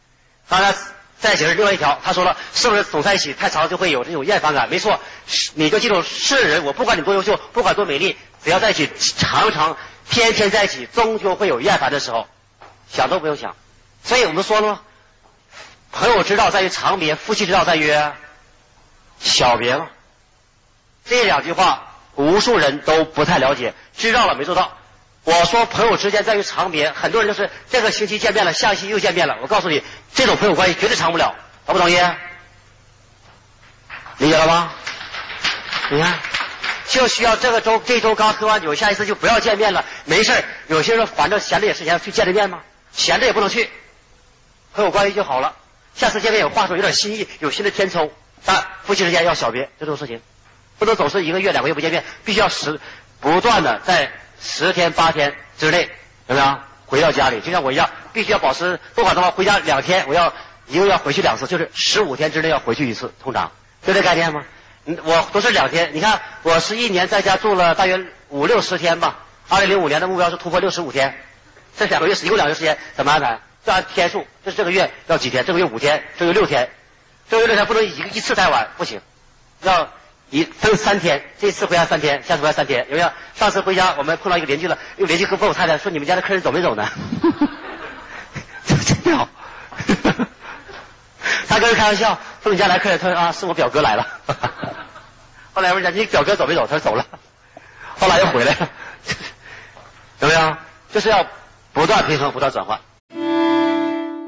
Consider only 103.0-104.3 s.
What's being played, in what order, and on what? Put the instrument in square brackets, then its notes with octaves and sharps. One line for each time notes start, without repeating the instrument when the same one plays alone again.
[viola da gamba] D4 E4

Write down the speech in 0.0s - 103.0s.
当然，再解释另外一条，他说了，是不是总在一起太长就会有这种厌烦感？没错，你就记住，是人，我不管你多优秀，不管多美丽，只要在一起常常。天天在一起，终究会有厌烦的时候，想都不用想。所以我们说了，朋友之道在于长别，夫妻之道在于小别嘛。这两句话，无数人都不太了解，知道了没做到。我说朋友之间在于长别，很多人就是这个星期见面了，下星期又见面了。我告诉你，这种朋友关系绝对长不了。同不同意？理解了吗？你看。就需要这个周这周刚喝完酒，下一次就不要见面了。没事有些人反正闲着也是闲，去见个面吗？闲着也不能去，朋友关系就好了。下次见面有话说，有点心意，有新的添充。但夫妻之间要小别，这种事情不能总是一个月两个月不见面，必须要时不断的在十天八天之内，有没有回到家里？就像我一样，必须要保持不管的话，回家两天，我要一个月回去两次，就是十五天之内要回去一次，通常就这概念吗？我都是两天，你看我是一年在家住了大约五六十天吧。二零零五年的目标是突破六十五天，这两个月是一共两个月时间怎么安排？就按天数，这是这个月要几天？这个月五天，这个月六天，这个月六天不能一个一次待完，不行，要一分三天。这次回家三天，下次回家三天，有没有？上次回家我们碰到一个邻居了，又邻居跟问我太太说：“你们家的客人走没走呢？”真好，他跟人开玩笑说：“你家来客人，他说啊，是我表哥来了。”后来问人家你表哥走没走？他说走了，后来又回来了，有没有？就是要不断平衡，不断转换。